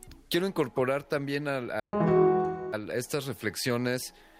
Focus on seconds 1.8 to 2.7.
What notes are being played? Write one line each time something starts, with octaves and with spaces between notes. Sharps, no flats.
G#3
E3
F#4